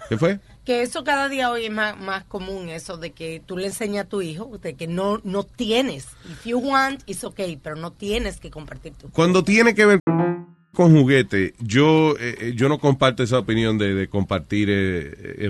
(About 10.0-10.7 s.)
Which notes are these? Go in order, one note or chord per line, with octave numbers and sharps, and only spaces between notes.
E3
F3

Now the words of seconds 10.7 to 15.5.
con juguete, yo eh, eh, yo no comparto esa opinión de, de compartir eh, es